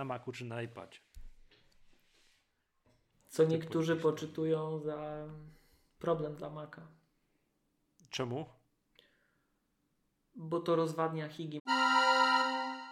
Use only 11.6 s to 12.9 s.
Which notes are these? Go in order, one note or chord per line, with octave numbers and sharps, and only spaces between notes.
C4 A#5 B5 F6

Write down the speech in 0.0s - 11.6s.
na Macu, czy na iPadzie. Co niektórzy poczytują za problem dla Maca. Czemu? Bo to rozwadnia higi